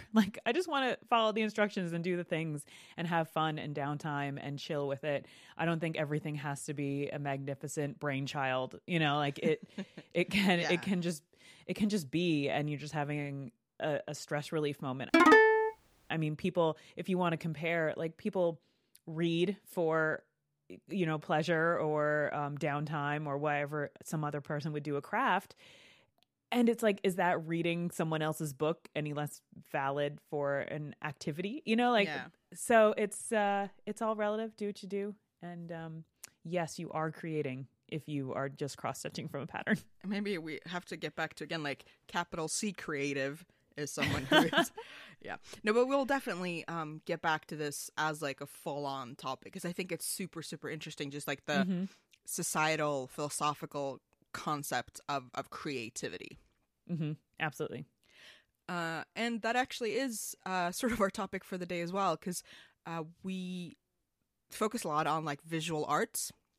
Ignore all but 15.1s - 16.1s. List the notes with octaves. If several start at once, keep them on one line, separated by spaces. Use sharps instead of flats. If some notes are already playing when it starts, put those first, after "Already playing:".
E4
F4
D#4
A4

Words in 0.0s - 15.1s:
Like I just want to follow the instructions and do the things and have fun and downtime and chill with it. I don't think everything has to be a magnificent brainchild, you know, like it it can yeah. it can just it can just be and you're just having a, a stress relief moment.